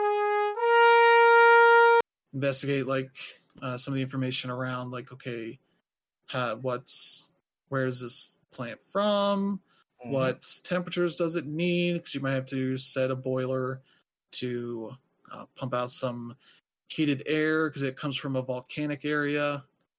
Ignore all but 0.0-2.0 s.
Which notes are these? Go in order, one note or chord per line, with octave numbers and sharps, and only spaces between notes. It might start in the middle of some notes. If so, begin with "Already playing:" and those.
Already playing: G#4
A#4